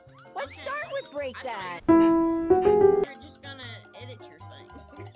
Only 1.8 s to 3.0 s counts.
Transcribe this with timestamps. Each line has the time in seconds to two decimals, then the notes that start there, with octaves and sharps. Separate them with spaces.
1.89 E4
2.50 F#4
2.65 G#4
2.81 G4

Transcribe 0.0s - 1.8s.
Let's Okay. start with break I that.